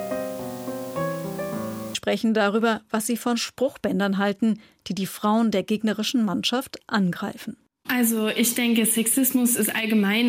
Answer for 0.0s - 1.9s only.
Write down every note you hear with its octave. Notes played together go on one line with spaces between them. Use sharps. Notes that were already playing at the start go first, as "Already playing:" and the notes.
Already playing: B2 G3 C4 D#5 F5
C4 D#5
B2
C4
E3 C#5
G3
D5
A2